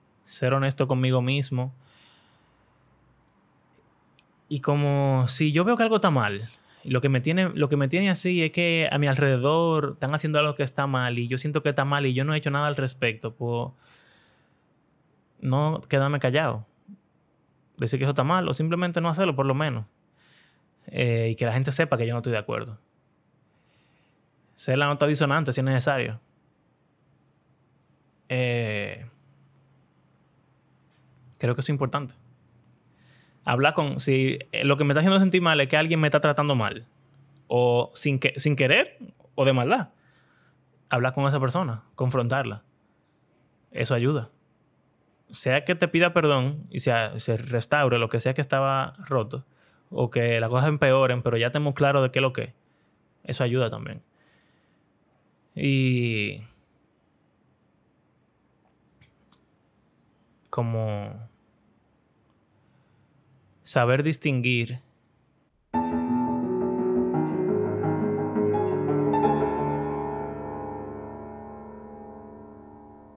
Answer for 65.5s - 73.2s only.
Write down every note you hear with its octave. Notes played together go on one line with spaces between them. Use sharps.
E2 A5
E2
B2
E2
F#3
E2
F#3
E2
D#3
F#3
G#2
G#2
D#3
G#2
D#3
G#2
F#3 G#5
D3
D3
D2
A5
D2 G#5
D2
D3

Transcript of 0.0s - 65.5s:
ser honesto conmigo mismo. Y como si yo veo que algo está mal, lo que me tiene, lo que me tiene así es que a mi alrededor están haciendo algo que está mal y yo siento que está mal y yo no he hecho nada al respecto, pues no quedarme callado. Decir que eso está mal o simplemente no hacerlo por lo menos. Eh, y que la gente sepa que yo no estoy de acuerdo. Ser la nota disonante si es necesario. Eh, creo que es importante. Hablar con. Si eh, lo que me está haciendo sentir mal es que alguien me está tratando mal, o sin, que, sin querer, o de maldad, hablar con esa persona, confrontarla. Eso ayuda. Sea que te pida perdón y se, se restaure lo que sea que estaba roto, o que las cosas empeoren, pero ya tenemos claro de qué es lo que Eso ayuda también. Y como saber distinguir